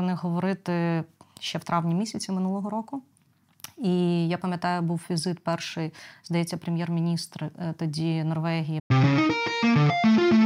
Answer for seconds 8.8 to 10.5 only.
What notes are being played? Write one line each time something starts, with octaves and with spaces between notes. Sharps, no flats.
C3
C#3
D#4
A#4
A#4
A#3
D3
F5
A3
F4
A3